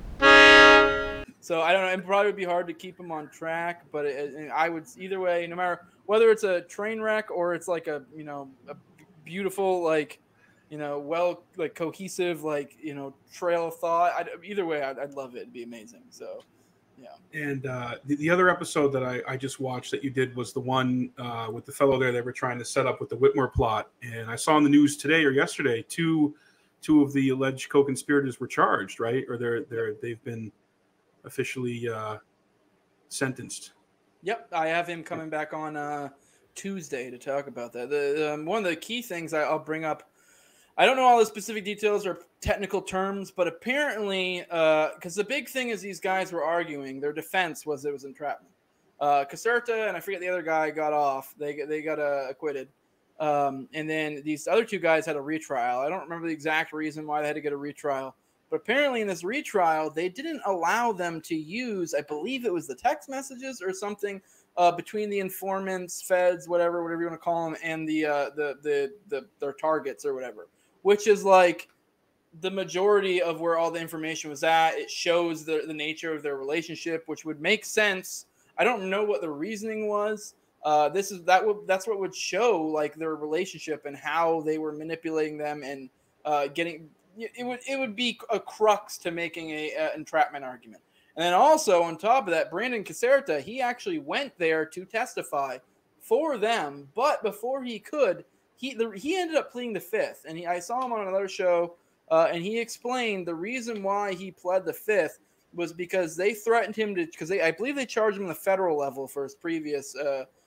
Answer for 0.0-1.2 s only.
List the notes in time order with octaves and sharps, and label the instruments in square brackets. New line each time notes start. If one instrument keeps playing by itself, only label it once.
[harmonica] C#4 D#4 G#4